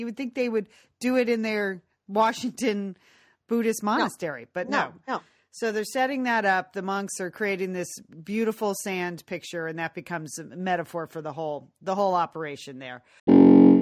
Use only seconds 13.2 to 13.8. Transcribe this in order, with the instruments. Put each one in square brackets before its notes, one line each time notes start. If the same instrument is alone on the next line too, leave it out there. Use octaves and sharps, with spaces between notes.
[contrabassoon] F#1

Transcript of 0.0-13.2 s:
You would think they would do it in their Washington Buddhist monastery, but no. No, no. So they're setting that up. The monks are creating this beautiful sand picture, and that becomes a metaphor for the whole the whole operation there.